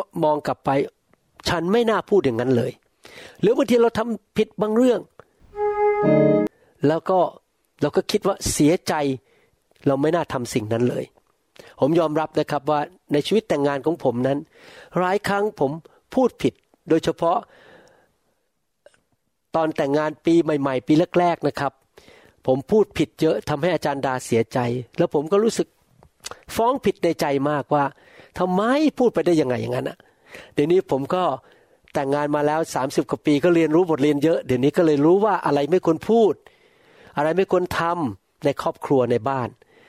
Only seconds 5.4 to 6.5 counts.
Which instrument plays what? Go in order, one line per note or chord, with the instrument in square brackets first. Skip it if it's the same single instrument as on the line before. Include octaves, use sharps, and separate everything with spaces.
[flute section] G#4
[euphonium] D3 [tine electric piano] F#3 A3 D#4 [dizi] D#5